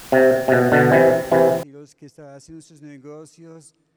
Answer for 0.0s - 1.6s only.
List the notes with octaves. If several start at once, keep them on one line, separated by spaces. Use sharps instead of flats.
C3
C3
B2
B2 D3
C3 E3
C3 E3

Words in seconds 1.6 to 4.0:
y los que estaban haciendo sus negocios